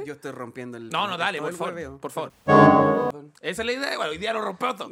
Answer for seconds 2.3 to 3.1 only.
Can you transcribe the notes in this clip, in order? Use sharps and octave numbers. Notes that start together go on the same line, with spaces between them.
F#2 D3 D#3 G#3 C#5
G#3
B3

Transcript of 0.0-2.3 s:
Yo estoy rompiendo el. No, no, dale, por favor. Por favor.